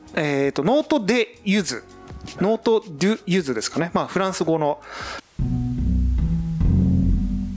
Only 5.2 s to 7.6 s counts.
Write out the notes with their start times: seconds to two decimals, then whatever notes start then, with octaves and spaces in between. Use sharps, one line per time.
5.39 B2 B3
5.78 B1 F#2
6.18 E3
6.60 F1 F#2
7.09 G3 B3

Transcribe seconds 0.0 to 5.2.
えっ、と Note de Yuzu。Note de Yuzu ですかね。まあフランス語の